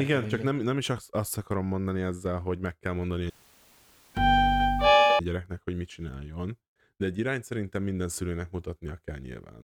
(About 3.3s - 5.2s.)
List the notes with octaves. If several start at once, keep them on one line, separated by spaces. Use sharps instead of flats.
G1 G5
D5 G#5